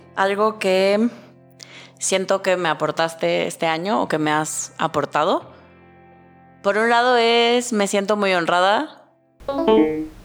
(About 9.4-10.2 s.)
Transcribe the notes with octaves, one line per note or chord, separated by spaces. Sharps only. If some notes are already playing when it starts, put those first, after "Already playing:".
C#4
E4
A3
D#3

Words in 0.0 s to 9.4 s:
algo que siento que me aportaste este año o que me has aportado. Por un lado es, me siento muy honrada,